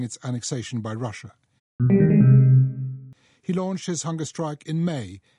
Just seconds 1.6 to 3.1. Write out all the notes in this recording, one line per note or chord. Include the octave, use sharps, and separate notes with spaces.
B2
G3
D#3
G#3
C3